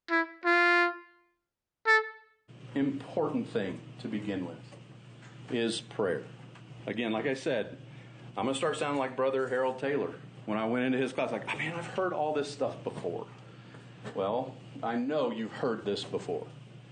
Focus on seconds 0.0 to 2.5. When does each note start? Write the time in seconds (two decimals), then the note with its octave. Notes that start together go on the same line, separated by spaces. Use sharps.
0.11 E4
0.45 F4
1.86 A4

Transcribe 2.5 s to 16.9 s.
important thing to begin with, is prayer. Again, like I said, I'm going to start sounding like Brother Harold Taylor. When I went into his class, like, man, I've heard all this stuff before. Well, I know you've heard this before.